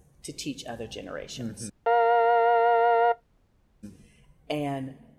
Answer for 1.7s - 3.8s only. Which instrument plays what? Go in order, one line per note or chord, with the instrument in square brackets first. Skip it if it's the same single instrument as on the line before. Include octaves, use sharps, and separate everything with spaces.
[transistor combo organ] A#4 F5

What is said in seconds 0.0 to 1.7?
to teach other generations.